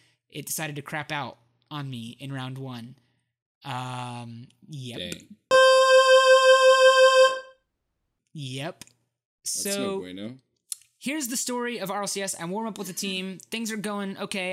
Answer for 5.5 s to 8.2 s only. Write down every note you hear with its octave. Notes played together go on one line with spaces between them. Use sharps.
C5 G6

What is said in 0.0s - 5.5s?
it decided to crap out on me in round one. Um, yep, Dang.